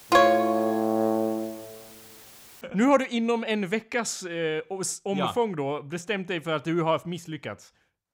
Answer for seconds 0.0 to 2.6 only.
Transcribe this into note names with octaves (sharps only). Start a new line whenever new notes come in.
A2 F4 C#5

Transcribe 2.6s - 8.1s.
Nu har du inom en veckas eh, omfång då bestämt dig för att du har misslyckats.